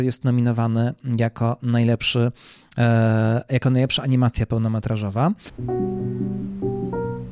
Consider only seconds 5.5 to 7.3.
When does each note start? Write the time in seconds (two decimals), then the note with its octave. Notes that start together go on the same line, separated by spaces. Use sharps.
5.58 B2
5.68 F#4
5.79 G3
5.99 B2
6.20 G3
6.42 G3
6.62 B2 G4
6.82 F#3
6.93 A#4
7.03 B2